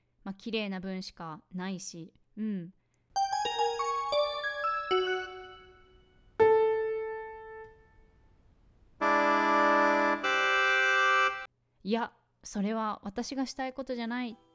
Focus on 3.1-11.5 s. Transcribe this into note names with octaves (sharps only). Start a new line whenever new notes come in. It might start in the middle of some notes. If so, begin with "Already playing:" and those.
G5
G#5
A#4
G#5
C#6
D5
G#6
E6
F#4
F#6
A4
G#3 D4 E4 D5
G4 C5 D6 E6 F#6